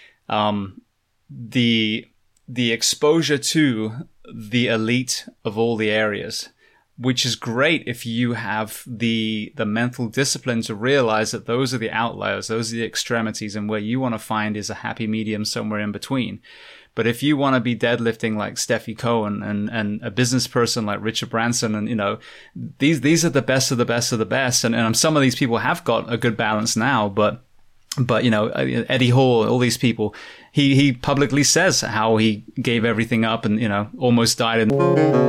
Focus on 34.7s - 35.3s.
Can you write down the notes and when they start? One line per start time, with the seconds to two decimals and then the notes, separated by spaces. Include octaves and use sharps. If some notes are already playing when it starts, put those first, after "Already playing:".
Already playing: C#3
34.79 F3
34.96 D#3
35.13 B2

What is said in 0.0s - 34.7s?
um, the the exposure to the elite of all the areas which is great if you have the the mental discipline to realize that those are the outliers those are the extremities and where you want to find is a happy medium somewhere in between but if you want to be deadlifting like Stefi Cohen and, and a business person like Richard Branson and, you know, these, these are the best of the best of the best. And, and some of these people have got a good balance now, but but you know Eddie Hall, all these people, he he publicly says how he gave everything up and you know almost died in